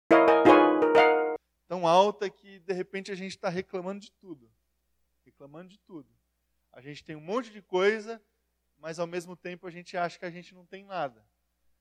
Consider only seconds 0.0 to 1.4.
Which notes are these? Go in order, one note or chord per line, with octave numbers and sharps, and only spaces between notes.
E4 A#4 C#5 D#5 F5
A#4 D#5 G#5
D#4 F4 G#4 B4 C#5 G#5
A#4
A#4 D#5 F5 F#5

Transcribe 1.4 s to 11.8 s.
tão alta que de repente a gente está reclamando de tudo. Reclamando de tudo. A gente tem um monte de coisa, mas ao mesmo tempo a gente acha que a gente não tem nada.